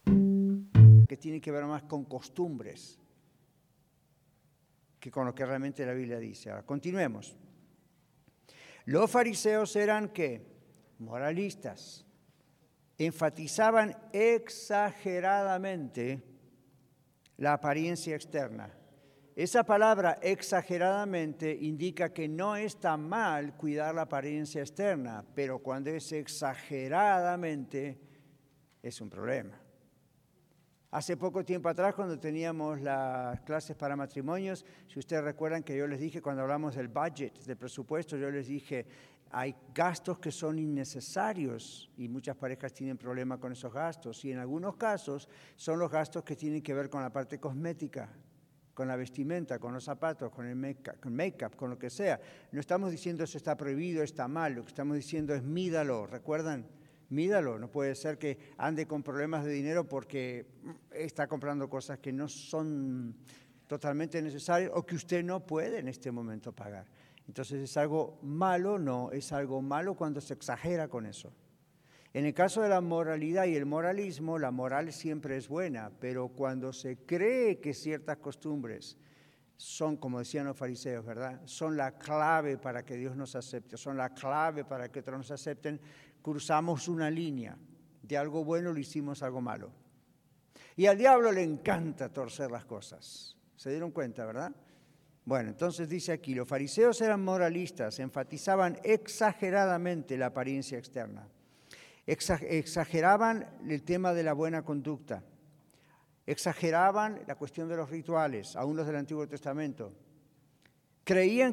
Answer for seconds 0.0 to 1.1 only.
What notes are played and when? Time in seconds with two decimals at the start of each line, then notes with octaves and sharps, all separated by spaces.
0.07 G3
0.75 A2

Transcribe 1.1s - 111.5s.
que tiene que ver más con costumbres que con lo que realmente la Biblia dice. Ahora, continuemos. Los fariseos eran qué? Moralistas. Enfatizaban exageradamente la apariencia externa. Esa palabra exageradamente indica que no está mal cuidar la apariencia externa, pero cuando es exageradamente es un problema. Hace poco tiempo atrás, cuando teníamos las clases para matrimonios, si ustedes recuerdan que yo les dije, cuando hablamos del budget, del presupuesto, yo les dije, hay gastos que son innecesarios y muchas parejas tienen problemas con esos gastos. Y en algunos casos son los gastos que tienen que ver con la parte cosmética, con la vestimenta, con los zapatos, con el make-up, con, lo que sea. No estamos diciendo eso está prohibido, está mal, lo que estamos diciendo es mídalo, ¿recuerdan? Mídalo. No puede ser que ande con problemas de dinero porque está comprando cosas que no son totalmente necesarias o que usted no puede en este momento pagar. Entonces es algo malo, no, es algo malo cuando se exagera con eso. En el caso de la moralidad y el moralismo, la moral siempre es buena, pero cuando se cree que ciertas costumbres son, como decían los fariseos, ¿verdad? Son la clave para que Dios nos acepte, son la clave para que otros nos acepten, cruzamos una línea. De algo bueno lo hicimos algo malo. Y al diablo le encanta torcer las cosas. ¿Se dieron cuenta, verdad? Bueno, entonces dice aquí, los fariseos eran moralistas, enfatizaban exageradamente la apariencia externa, exageraban el tema de la buena conducta, exageraban la cuestión de los rituales, aún los del Antiguo Testamento. Creían